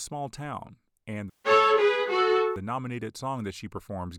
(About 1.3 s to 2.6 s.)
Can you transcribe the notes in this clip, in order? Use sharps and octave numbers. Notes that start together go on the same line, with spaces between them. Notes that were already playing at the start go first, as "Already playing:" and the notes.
A4 C#5
G#4 B4
F#4 A4